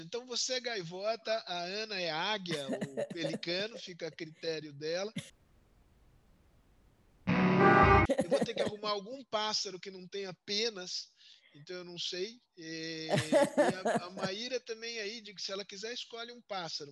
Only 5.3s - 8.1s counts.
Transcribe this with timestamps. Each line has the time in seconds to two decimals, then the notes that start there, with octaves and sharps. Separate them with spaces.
7.28 D2 B2 F#3
7.59 A#2 G#3 G4
7.83 C2 F#2 D#4